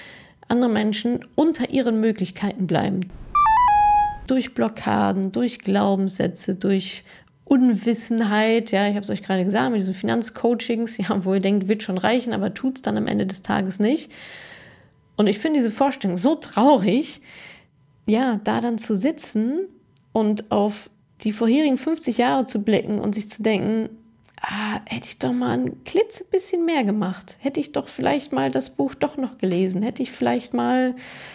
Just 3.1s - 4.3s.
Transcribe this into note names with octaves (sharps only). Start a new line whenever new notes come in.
D6
A5
B5
G#5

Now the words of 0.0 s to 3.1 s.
andere Menschen unter ihren Möglichkeiten bleiben.